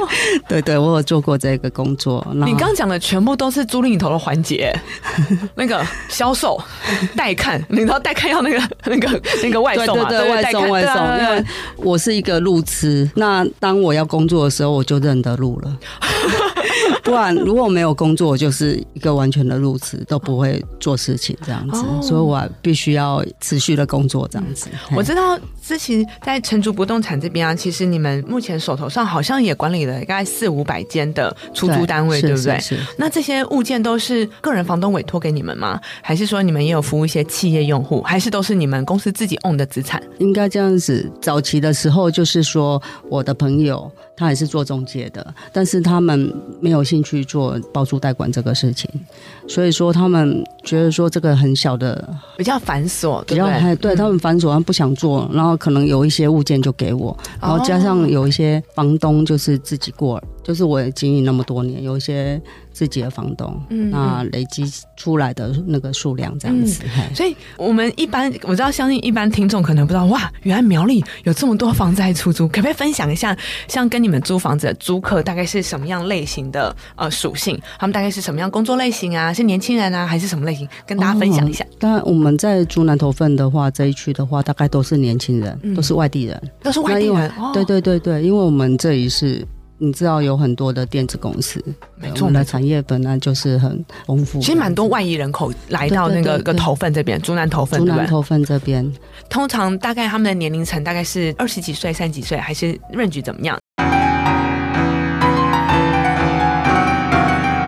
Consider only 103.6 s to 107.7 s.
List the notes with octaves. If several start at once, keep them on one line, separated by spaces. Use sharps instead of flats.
E1 E2 C#3
G5
G#5
E1 E2 C#3 A#5
E2 C#3 E3
E2 C#3 E3 B5
C6
A#5
D#2 C#3 E3 A5
G5
F#5
D#2 C#3 E3
G#5
E2 C3 D#3 F#3 G5
F#5
G5
E2 C3 D#3 F#3 F5
F#5
G5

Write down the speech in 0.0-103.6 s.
对对，我有做过这个工作。你刚讲的全部都是租赁里头的环节，那个销售、代看，你知道带看要那个 那个那个外送，对对，外送外送。因为我是一个路痴，那当我要工作的时候，我就认得路了。不然，如果没有工作，就是一个完全的路痴，都不会做事情这样子。哦、所以我必须要持续的工作这样子。我知道之前在成竹不动产这边啊，其实你们目前手头上好像也管理了大概四五百间的出租单位，对，对不对？是，是，是。那这些物件都是个人房东委托给你们吗？还是说你们也有服务一些企业用户？还是都是你们公司自己 own 的资产？应该这样子。早期的时候，就是说我的朋友他也是做中介的，但是他们没有。兴趣做包租代管这个事情，所以说他们觉得说这个很小的比较繁琐，比较还对他们繁琐，他们不想做，然后可能有一些物件就给我，然后加上有一些房东就是自己过，就是我也经营那么多年，有一些。自己的房东，嗯，那累积出来的那个数量这样子，嗯，所以我们一般我知道，相信一般听众可能不知道，哇，原来苗栗有这么多房子在出租，可不可以分享一下，像跟你们租房子的租客大概是什么样类型的呃属性？他们大概是什么样工作类型啊？是年轻人啊，还是什么类型？跟大家分享一下。当然，哦，我们在竹南头份的话，这一区的话，大概都是年轻人，嗯，都是外地人，都是外地人。哦，对对对对，因为我们这里是。你知道有很多的电子公司，没错，我们的产业本来就是很丰富。其实蛮多外移人口来到那个个头份这边，竹南头份，竹南头份这边，通常大概他们的年龄层大概是二十几岁、三十几岁，还是 range 怎么样？